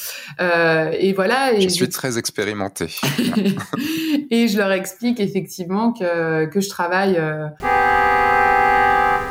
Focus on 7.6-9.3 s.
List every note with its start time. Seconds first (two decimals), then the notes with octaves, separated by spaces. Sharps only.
7.61 B3 C4 G4 G#4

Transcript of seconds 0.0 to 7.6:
Euh, et voilà. Et je suis très expérimentée. et je leur explique effectivement que, que je travaille